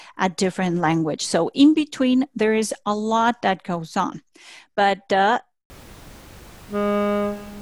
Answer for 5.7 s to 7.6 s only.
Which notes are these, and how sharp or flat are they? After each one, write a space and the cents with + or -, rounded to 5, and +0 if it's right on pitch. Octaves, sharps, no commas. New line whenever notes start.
G#3 -20